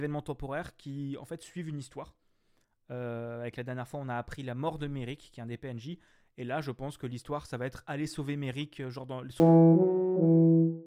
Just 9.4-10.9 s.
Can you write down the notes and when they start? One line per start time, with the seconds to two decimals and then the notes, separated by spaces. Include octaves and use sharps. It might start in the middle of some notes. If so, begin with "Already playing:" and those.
Already playing: E3
9.75 F#3
10.18 E3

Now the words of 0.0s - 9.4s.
événements temporaires qui, en fait, suivent une histoire. Euh, avec la dernière fois, on a appris la mort de Merrick, qui est un des PNJ. Et là, je pense que l'histoire, ça va être aller sauver Merrick, euh, genre dans